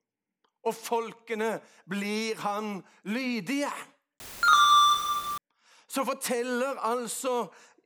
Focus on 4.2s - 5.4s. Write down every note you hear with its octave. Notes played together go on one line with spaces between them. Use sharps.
F6
D#6
D6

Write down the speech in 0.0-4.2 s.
og folkene blir han lydige.